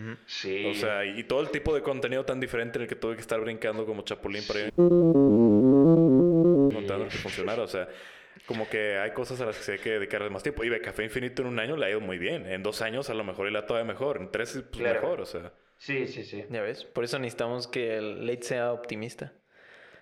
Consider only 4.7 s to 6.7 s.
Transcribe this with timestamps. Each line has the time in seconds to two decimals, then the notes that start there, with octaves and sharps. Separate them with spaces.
4.78 F3
4.90 F3
5.02 E3
5.14 C#3
5.29 G#2
5.37 A#2
5.49 G#2
5.61 C3
5.73 C#3
5.85 E3
5.96 E3
6.08 C3
6.20 F3
6.32 E3
6.44 F3
6.55 C#3